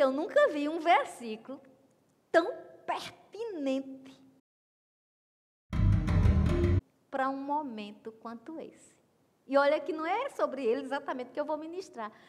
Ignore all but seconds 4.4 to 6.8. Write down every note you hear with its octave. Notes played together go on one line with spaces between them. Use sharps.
G1 E3
D#3
F#1 E2
D#1 E2
C#4 F4
F#2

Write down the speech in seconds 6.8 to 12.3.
para um momento quanto esse. E olha que não é sobre ele exatamente que eu vou ministrar.